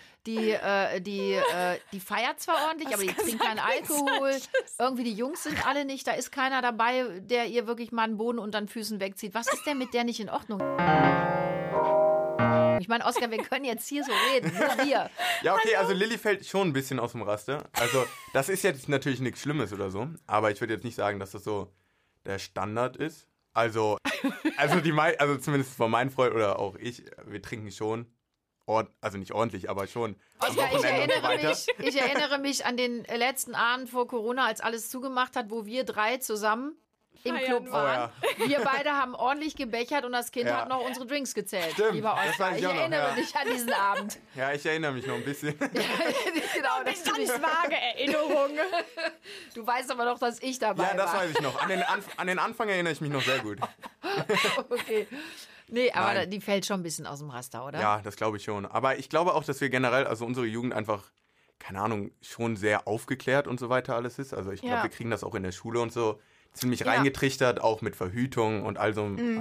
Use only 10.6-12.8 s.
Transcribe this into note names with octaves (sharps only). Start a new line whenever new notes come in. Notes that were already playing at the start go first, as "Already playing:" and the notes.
Already playing: C#3 C#4 D#4 F4 C5 D#5 F5
F3
D#3
C#3
F3 A#3 C#4 G#4
G3 C4 D#4 A#4
A#2 D#4 A#4 D#5